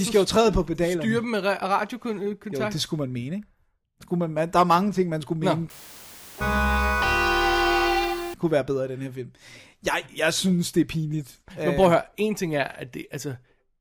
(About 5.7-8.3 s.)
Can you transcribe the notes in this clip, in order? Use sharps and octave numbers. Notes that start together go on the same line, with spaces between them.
C2 G#3 B4 C#6 D#6
D1 F4 G4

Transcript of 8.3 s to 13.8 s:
kunne være bedre i den her film. Jeg, jeg synes, det er pinligt. Men prøv at høre, en ting er, at det, altså,